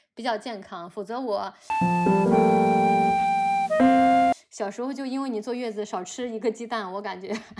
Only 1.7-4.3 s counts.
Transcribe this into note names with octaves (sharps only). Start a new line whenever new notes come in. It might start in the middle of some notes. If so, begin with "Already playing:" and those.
Already playing: A5
F3
G3
A#3
A3 G5
D#5
C4 F5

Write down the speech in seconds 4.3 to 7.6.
小时候就因为你坐月子少吃一个鸡蛋，我感觉